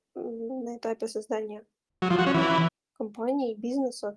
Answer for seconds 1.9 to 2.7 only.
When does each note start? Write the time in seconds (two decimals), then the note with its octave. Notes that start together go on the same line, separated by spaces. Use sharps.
2.02 F#3
2.10 F3
2.18 F#4
2.26 C#4
2.35 E3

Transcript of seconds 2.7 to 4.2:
компании, бизнеса